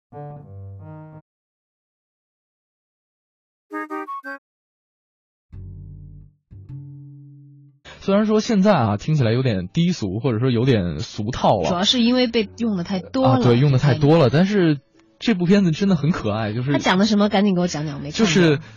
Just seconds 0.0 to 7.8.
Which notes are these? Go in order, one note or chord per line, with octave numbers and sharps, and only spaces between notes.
D3
G2
D#3
D#4 G#4
D#4 G4
C#6
C#4 G6
F#1 D3
D2 G2
C#3 D4